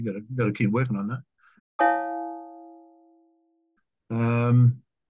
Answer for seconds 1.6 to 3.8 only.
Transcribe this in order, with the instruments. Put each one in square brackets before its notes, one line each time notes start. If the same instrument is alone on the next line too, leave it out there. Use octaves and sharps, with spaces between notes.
[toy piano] E4 C#5 F5 G#5 A5 D#6